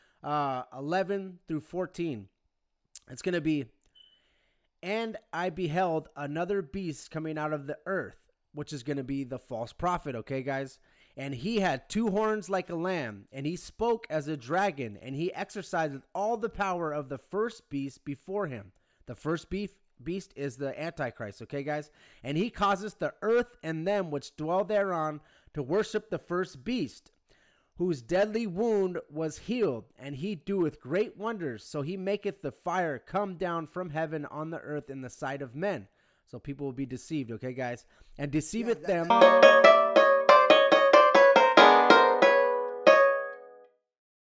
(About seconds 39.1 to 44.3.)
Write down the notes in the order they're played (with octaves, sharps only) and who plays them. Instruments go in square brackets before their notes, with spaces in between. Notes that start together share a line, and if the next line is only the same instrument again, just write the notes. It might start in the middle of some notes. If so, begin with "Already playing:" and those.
Already playing: [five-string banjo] G3 A#3
C#5 D#5
C#5 D#5
D5 E5
C#5 D#5
C5 D5
C#5 D#5
C#5 D#5
C5 D5
B4 C#5
A#4 C5
G#3 B3 D4 G#4 A#4
A#4 C5
B4 C#5
C#5 D#5